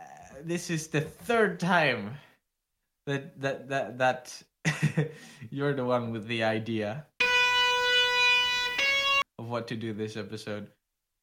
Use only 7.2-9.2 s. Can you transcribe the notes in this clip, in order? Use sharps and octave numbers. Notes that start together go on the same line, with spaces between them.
B4
C#5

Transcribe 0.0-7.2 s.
this is the third time that that that that you're the one with the idea